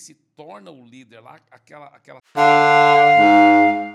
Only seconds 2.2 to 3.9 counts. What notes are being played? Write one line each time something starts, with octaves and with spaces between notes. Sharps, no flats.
D3 F5
G#2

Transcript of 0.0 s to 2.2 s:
se torna o líder lá, aquela, aquela